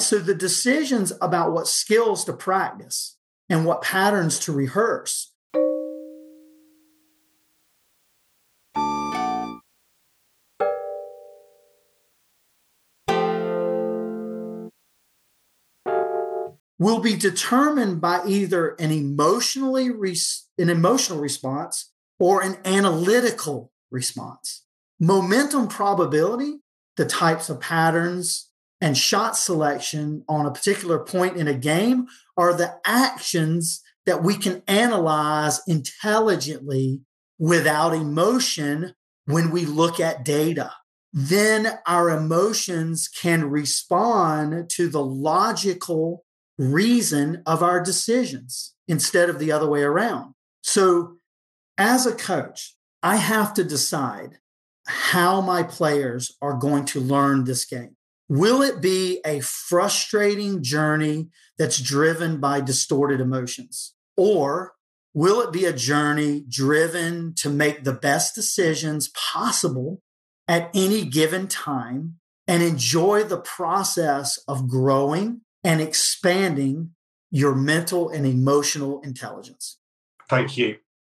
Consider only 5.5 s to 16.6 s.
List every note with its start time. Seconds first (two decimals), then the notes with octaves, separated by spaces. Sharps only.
5.54 D#4 C5 D5
8.76 D2 A5 D6
9.12 A#1 A3 F#5
10.60 G#4 A#4 B4 D5 D#5 G5
13.08 F3 A3 G4
15.86 F#4 G4 A4 D#5 F5 G#5